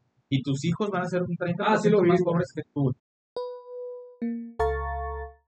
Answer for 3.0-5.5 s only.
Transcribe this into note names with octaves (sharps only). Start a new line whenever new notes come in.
B4
A#3
C#2 A4 F5 A#5 C#6 A6